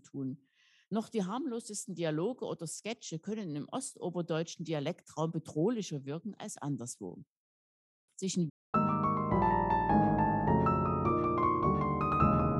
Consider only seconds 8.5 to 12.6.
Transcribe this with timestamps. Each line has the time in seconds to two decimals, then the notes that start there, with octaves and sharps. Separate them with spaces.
8.74 G#2 D#3 G3 A#3 D#4 E6
8.89 D6
9.03 C#6
9.17 C6
9.31 A#1 A#2 G3 B5
9.42 A5
9.51 A#5
9.70 A5
9.89 A1 G#2 D#3 G#3 G#5
10.18 A5
10.47 F2 C#3 F#3 A3 A#5
10.66 E6
10.85 D#6
11.04 A#2 F3 A#3 D#4 D6
11.24 D6
11.38 C6
11.43 C#6
11.62 D#2 D3 G3 C#6
11.81 C6
12.01 D#6
12.12 D#6
12.20 E1 D#2 C#3 E3 G#3 E6
12.39 D#6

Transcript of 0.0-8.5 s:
tun. Noch die harmlosesten Dialoge oder Sketche können im ostoberdeutschen Dialektraum bedrohlicher wirken als anderswo. Zwischen